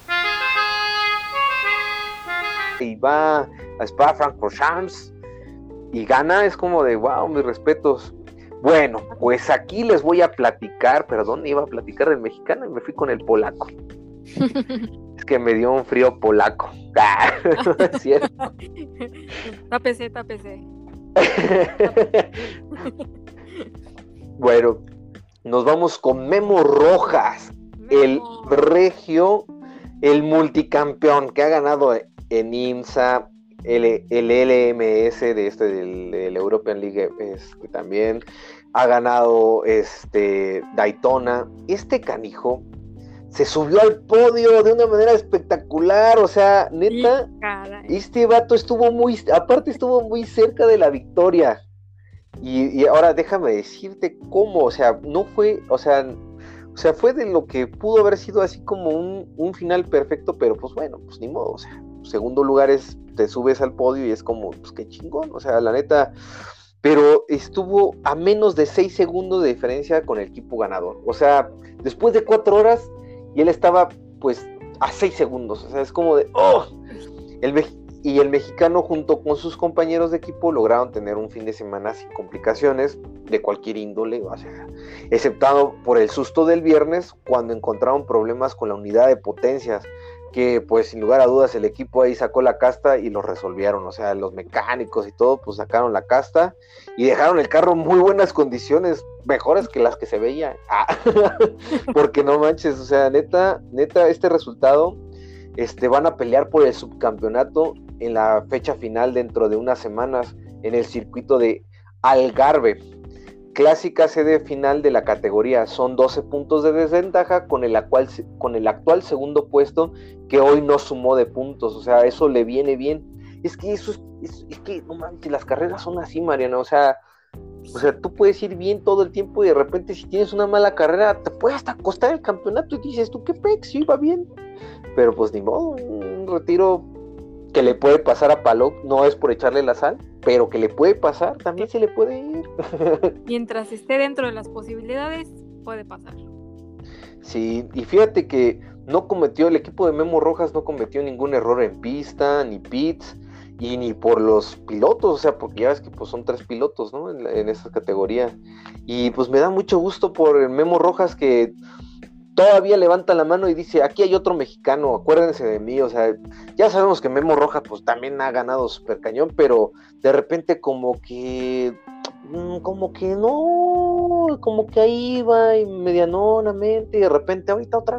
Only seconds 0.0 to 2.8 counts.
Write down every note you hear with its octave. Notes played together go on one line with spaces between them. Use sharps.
F4
G#4
C5
G#4
C#5
C5
G#4
F4
G#4
G4